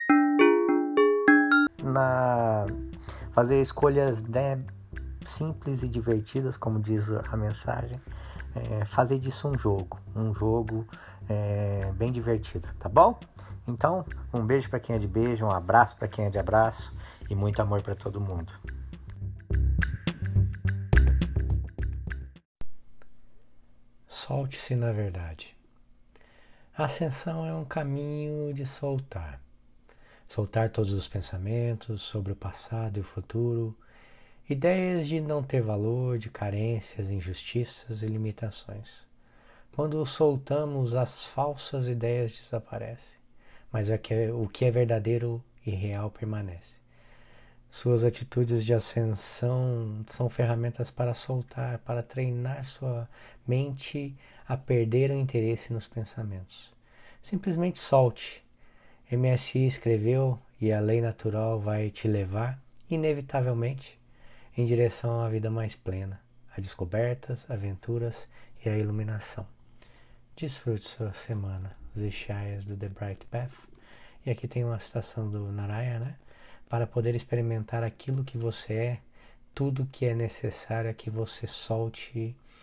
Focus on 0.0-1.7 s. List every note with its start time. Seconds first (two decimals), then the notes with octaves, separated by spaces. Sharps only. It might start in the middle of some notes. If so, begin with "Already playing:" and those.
Already playing: A#6
0.10 D4
0.39 F4 G#4
0.69 D4
0.97 G#4
1.28 D4 G#6
1.52 F6